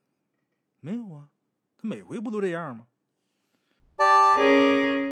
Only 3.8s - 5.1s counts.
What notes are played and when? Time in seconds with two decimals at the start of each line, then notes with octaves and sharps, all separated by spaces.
4.00 G4 D5 A5
4.36 C#4 G#4 A#4 D6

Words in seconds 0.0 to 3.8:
没有啊，他每回不都这样吗？